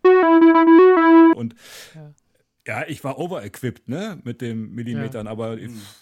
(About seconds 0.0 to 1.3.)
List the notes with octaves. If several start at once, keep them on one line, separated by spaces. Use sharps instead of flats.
F#4
E4
E4
E4
E4
F#4
E4